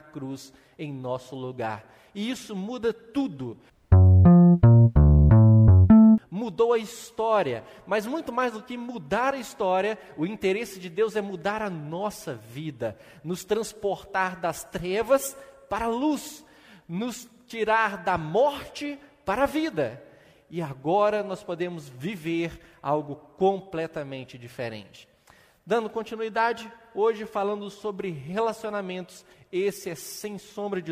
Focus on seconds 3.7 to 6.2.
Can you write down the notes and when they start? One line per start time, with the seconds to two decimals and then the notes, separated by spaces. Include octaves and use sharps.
3.92 F#2
4.25 F3
4.63 A#2
4.96 D2
5.31 A2
5.68 F#2
5.90 A3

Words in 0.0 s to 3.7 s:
cruz em nosso lugar. E isso muda tudo,